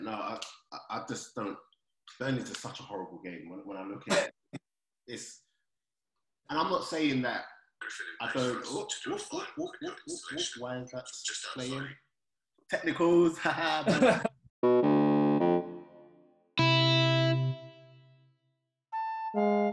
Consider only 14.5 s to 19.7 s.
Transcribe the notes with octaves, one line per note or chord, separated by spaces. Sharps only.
B2
D2
F2
C3 E4
A5
G#3 F5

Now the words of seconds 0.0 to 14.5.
No, I, I, I just don't. Burnley's just such a horrible game when, when I look at it. It's, and I'm not saying that I don't. Whoop, whoop, whoop, whoop, whoop, whoop. Why is that just playing? Technicals, but,